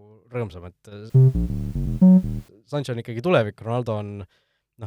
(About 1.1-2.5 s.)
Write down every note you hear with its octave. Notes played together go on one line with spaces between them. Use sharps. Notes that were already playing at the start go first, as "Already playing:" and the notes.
C3
A#1
D1
F#1
E1
F#3
D#1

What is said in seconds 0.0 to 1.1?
rõõmsam, et